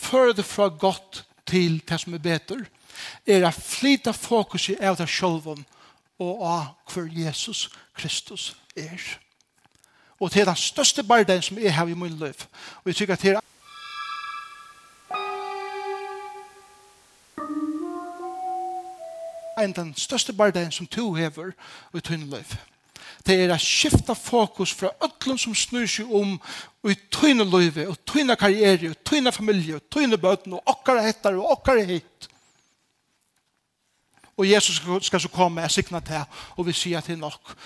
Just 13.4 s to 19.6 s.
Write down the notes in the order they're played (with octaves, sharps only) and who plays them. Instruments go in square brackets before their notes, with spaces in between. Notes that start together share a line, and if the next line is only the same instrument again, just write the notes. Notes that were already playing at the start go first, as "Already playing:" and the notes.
[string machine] D6 E6 G#6
[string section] G4 [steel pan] F#5 D#6 [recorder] G#5
[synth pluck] D4 D#4
[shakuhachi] F4
F#5
E5